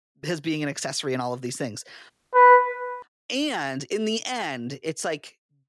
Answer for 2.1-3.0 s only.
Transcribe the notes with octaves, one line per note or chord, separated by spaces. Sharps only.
B4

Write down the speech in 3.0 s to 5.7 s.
And in the end, it's like